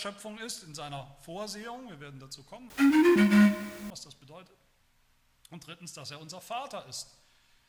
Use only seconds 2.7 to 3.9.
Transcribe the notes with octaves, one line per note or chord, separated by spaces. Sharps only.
C#4
D#4
F4
G#3
G#3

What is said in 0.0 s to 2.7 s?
Schöpfung ist in seiner Vorsehung. Wir werden dazu kommen,